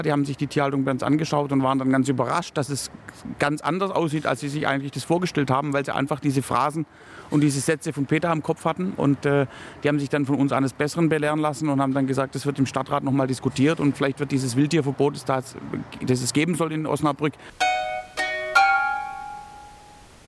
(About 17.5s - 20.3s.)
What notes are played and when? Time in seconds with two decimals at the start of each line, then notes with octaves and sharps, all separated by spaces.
17.60 D#5 F#5
18.17 F#4 D#5
18.55 G5 G#5 C#6 F6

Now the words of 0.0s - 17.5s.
Die haben sich die Tierhaltung bei uns angeschaut und waren dann ganz überrascht, dass es ganz anders aussieht, als sie sich eigentlich das vorgestellt haben, weil sie einfach diese Phrasen und diese Sätze von Peter im Kopf hatten. Und äh, die haben sich dann von uns eines Besseren belehren lassen und haben dann gesagt, das wird im Stadtrat nochmal diskutiert und vielleicht wird dieses Wildtierverbot, das, das es geben soll in Osnabrück,